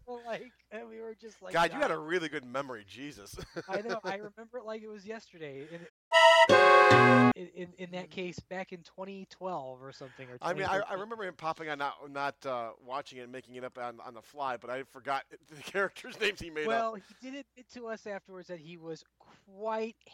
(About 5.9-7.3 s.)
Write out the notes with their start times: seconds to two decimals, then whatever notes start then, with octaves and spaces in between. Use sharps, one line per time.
6.13 E5 A#5 B5
6.49 F#4 G#4 C5 C#5
6.91 B2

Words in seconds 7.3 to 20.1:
In in, in, that case, back in 2012 or something. Or I mean, I, I remember him popping on, not not uh, watching it and making it up on, on the fly, but I forgot the characters' names he made Well, up. he did admit to us afterwards that he was quite